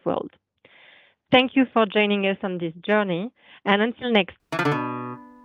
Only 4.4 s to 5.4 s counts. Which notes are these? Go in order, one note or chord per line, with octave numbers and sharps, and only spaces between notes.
E3
F3
D3
B2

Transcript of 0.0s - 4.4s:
world. Thank you for joining us on this journey, and until next